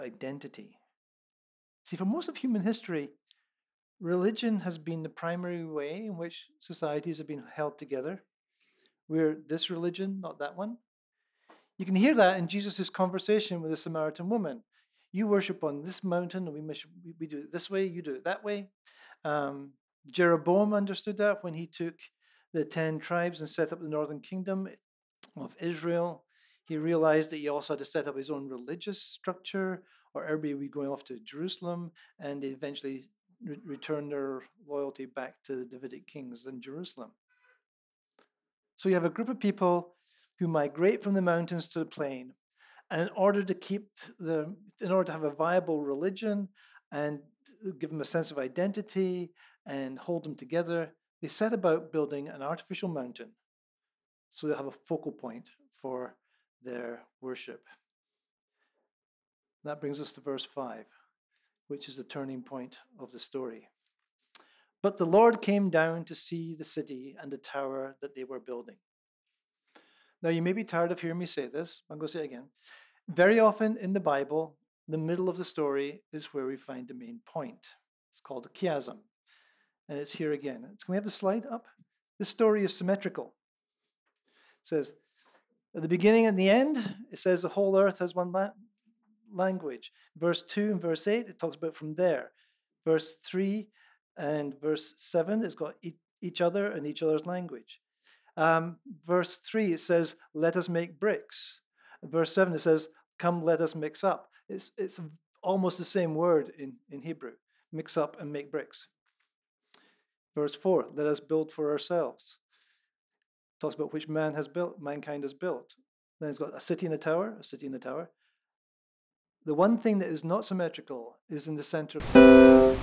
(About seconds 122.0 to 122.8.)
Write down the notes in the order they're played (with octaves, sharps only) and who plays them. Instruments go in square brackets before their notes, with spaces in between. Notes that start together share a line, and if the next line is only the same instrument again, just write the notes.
[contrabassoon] C3 [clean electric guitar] C4 [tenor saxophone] B4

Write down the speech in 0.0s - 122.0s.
identity. See, for most of human history, religion has been the primary way in which societies have been held together. We're this religion, not that one. You can hear that in Jesus' conversation with the Samaritan woman. You worship on this mountain, and we, we do it this way, you do it that way. Um, Jeroboam understood that when he took the 10 tribes and set up the northern kingdom of Israel. He realized that he also had to set up his own religious structure, or everybody would be going off to Jerusalem, and they eventually re- return their loyalty back to the Davidic kings in Jerusalem. So you have a group of people who migrate from the mountains to the plain. And in order to keep the, in order to have a viable religion and give them a sense of identity and hold them together, they set about building an artificial mountain so they have a focal point for their worship. That brings us to verse 5, which is the turning point of the story. But the Lord came down to see the city and the tower that they were building. Now, you may be tired of hearing me say this. I'm going to say it again. Very often in the Bible, the middle of the story is where we find the main point. It's called a chiasm. And it's here again. Can we have the slide up? This story is symmetrical. It says, at the beginning and the end, it says the whole earth has one la- language. Verse 2 and verse 8, it talks about from there. Verse 3 and verse 7, it's got each other and each other's language. Um, verse 3, it says, Let us make bricks. Verse 7, it says, Come, let us mix up. It's, it's almost the same word in, in Hebrew mix up and make bricks. Verse 4, let us build for ourselves. Talks about which man has built, mankind has built. Then it's got a city and a tower, a city and a tower. The one thing that is not symmetrical is in the center